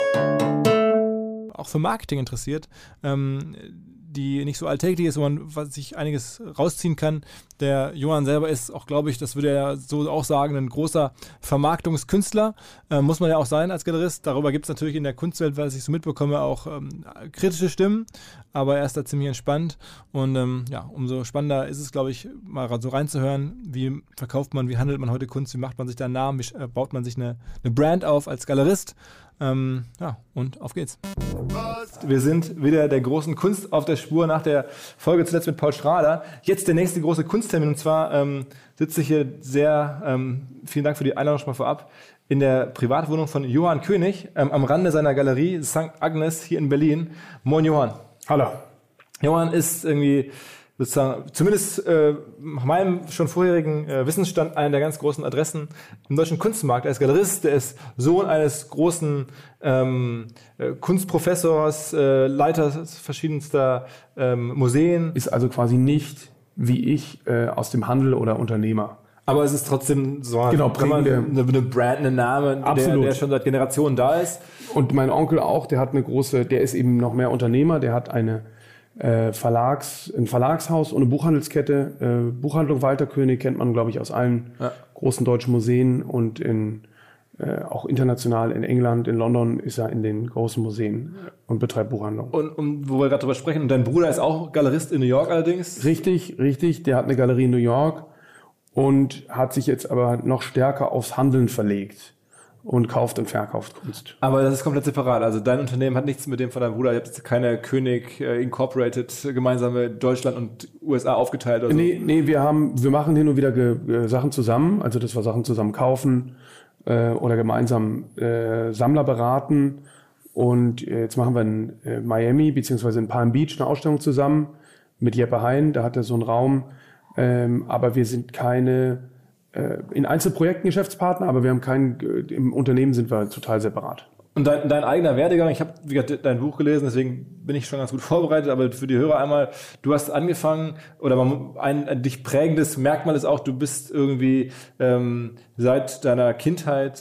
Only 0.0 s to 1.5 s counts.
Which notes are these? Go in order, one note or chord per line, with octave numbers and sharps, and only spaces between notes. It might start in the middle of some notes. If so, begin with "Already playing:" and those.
Already playing: C#5
D2
D2
A3